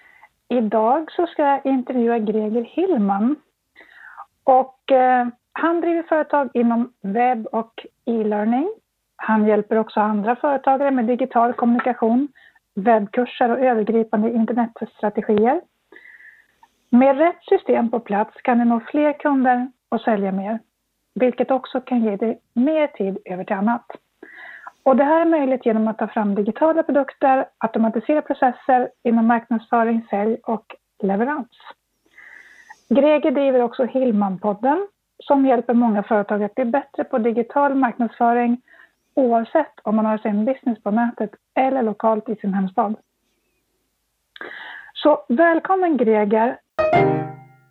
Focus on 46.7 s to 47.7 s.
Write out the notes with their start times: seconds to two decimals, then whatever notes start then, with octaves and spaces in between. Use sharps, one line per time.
46.79 D#5
46.92 C3 D#3 G3 F5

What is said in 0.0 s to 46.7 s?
Idag så ska jag intervjua Greger Hillman. Och, eh, han driver företag inom webb och e-learning. Han hjälper också andra företagare med digital kommunikation webbkurser och övergripande internetstrategier. Med rätt system på plats kan du nå fler kunder och sälja mer, vilket också kan ge dig mer tid över till annat. Och det här är möjligt genom att ta fram digitala produkter, automatisera processer inom marknadsföring, sälj och leverans. Greger driver också Hillman-podden som hjälper många företag att bli bättre på digital marknadsföring oavsett om man har sin business på nätet eller lokalt i sin hemstad. Så välkommen Greger.